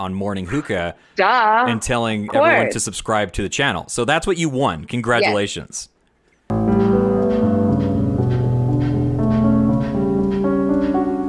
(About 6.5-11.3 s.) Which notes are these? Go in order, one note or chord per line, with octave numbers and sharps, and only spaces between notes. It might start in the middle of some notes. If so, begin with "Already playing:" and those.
Already playing: A1
G3
B3
A3
G2
C#3
E1
B2
E1
D3
E1
A3
C#4
C#3
G3
G3
C#4
D4
F#4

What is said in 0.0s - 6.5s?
on Morning Hookah Duh. and telling everyone to subscribe to the channel. So that's what you won. Congratulations.